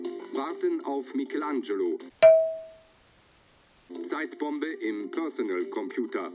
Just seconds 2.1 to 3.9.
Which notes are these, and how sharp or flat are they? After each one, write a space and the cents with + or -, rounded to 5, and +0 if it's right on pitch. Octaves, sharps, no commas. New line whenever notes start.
E5 -35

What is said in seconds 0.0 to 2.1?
Warten auf Michelangelo.